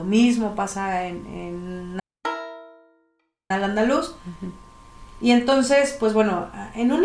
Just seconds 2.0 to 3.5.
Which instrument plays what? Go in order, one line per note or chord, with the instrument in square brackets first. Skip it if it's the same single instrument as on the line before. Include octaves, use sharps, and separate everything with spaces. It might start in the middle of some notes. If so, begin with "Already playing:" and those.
[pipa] E4 A#4